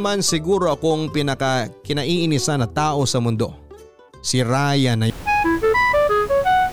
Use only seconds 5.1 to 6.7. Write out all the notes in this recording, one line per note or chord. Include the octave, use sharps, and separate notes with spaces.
G#5
E4
A4
B5
D5
G#4
C#5
F#5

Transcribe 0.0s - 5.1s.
man siguro akong pinaka kinaiinisan na tao sa mundo, si Ryan na